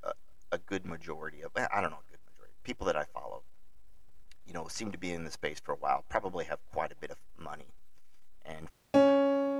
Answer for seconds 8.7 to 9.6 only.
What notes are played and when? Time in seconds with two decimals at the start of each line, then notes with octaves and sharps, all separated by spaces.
8.94 C#4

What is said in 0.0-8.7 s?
a, a good majority of I don't know, a good majority people that I follow, you know, seem to be in the space for a while. Probably have quite a bit of money, and